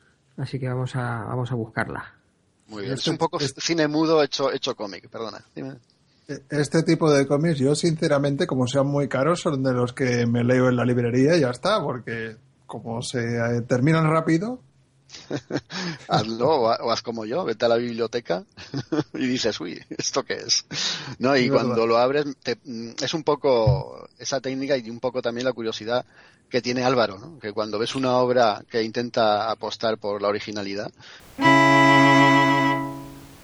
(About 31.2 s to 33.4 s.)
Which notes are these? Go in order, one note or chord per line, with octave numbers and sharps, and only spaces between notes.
C#3 E4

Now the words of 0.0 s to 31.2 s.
Así que vamos a, vamos a buscarla. Muy bien. es un poco cine mudo hecho, hecho cómic, perdona. E, este tipo de cómics, yo sinceramente, como sean muy caros, son de los que me leo en la librería y ya está, porque como se eh, terminan rápido, Hazlo o haz como yo, vete a la biblioteca y dices, uy, ¿esto qué es? No, y cuando lo abres, es un poco esa técnica y un poco también la curiosidad que tiene Álvaro, ¿no? que cuando ves una obra que intenta apostar por la originalidad,